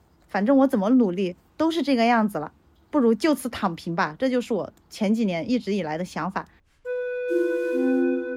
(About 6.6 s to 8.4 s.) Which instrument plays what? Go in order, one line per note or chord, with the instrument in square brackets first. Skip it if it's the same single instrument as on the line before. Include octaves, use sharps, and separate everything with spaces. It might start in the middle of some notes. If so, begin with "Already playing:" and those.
[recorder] B4
[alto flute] E4 [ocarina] F4
[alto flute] C4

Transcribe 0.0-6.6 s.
反正我怎么努力都是这个样子了，不如就此躺平吧。这就是我前几年一直以来的想法。